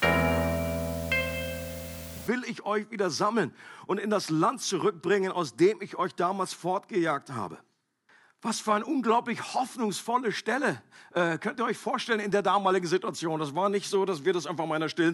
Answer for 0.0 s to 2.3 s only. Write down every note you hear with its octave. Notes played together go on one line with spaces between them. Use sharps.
E2 E3 G#3 C4 A#4
C5